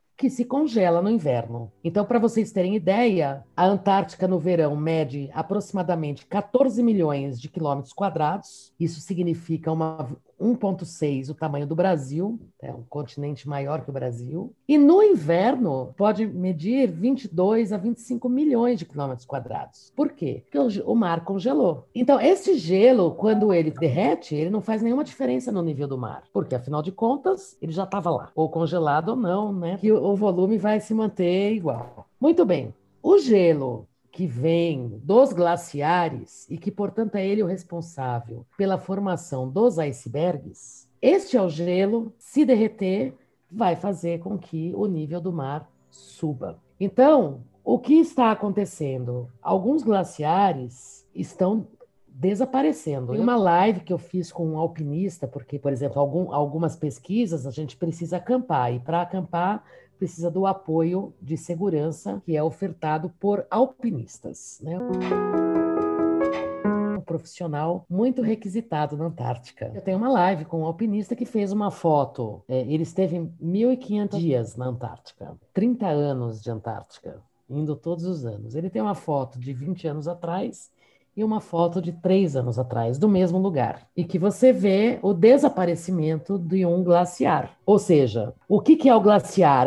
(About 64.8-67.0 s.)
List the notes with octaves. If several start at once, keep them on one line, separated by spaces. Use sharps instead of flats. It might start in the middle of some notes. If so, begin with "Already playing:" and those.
Already playing: B3
F#3
G#4
E4
E4
G#4
E4
C#5
C#5
G#3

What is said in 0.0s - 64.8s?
que se congela no inverno. Então, para vocês terem ideia, a Antártica no verão mede aproximadamente 14 milhões de quilômetros quadrados. Isso significa uma 1,6 o tamanho do Brasil, é um continente maior que o Brasil. E no inverno pode medir 22 a 25 milhões de quilômetros quadrados. Por quê? Porque o, mar congelou. Então, esse gelo, quando ele derrete, ele não faz nenhuma diferença no nível do mar, porque afinal de contas, ele já estava lá, ou congelado ou não, né? Que o volume vai se manter igual. Muito bem. O gelo que vem dos glaciares e que, portanto, é ele o responsável pela formação dos icebergs, este é o gelo, se derreter, vai fazer com que o nível do mar suba. Então, o que está acontecendo? Alguns glaciares estão desaparecendo. Em uma live que eu fiz com um alpinista, porque, por exemplo, algum, algumas pesquisas a gente precisa acampar, e para acampar precisa do apoio de segurança que é ofertado por alpinistas, né?